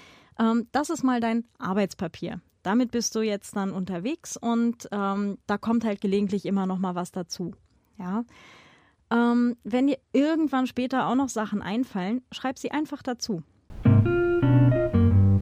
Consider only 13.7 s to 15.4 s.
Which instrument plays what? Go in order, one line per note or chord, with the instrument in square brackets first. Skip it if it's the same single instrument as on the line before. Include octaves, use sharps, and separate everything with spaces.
[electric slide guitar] G#2 C3 A#3
F4
B2 C#4 D4
F4 D#5
F#2 A#3
G2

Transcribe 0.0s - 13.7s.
ähm, das ist mal dein Arbeitspapier. Damit bist du jetzt dann unterwegs und ähm, da kommt halt gelegentlich immer noch mal was dazu. Ja, ähm, wenn dir irgendwann später auch noch Sachen einfallen, schreib sie einfach dazu.